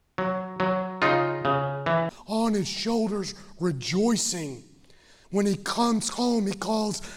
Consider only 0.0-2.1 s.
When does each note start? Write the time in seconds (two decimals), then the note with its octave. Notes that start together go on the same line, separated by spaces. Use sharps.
0.18 F#3
0.60 F#3
1.02 C#3 D#4 F4
1.45 C#3
1.86 E3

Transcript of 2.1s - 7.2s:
on his shoulders, rejoicing. When he comes home, he calls